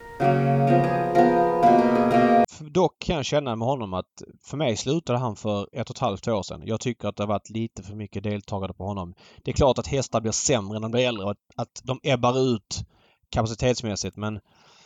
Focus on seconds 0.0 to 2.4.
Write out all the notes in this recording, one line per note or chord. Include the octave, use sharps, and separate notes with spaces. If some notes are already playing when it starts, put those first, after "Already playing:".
Already playing: A#4
C#3 F#3 A#3
F3 B3 A#4
G#4
F3 B3 A#4
B2 A#3 B4
A#4
G#4
B2 A#3 A#4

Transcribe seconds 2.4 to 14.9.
Dock kan jag känna med honom att för mig slutade han för ett och ett halvt år sedan. Jag tycker att det har varit lite för mycket deltagare på honom. Det är klart att hästar blir sämre när de blir äldre och att, att de ebbar ut kapacitetsmässigt men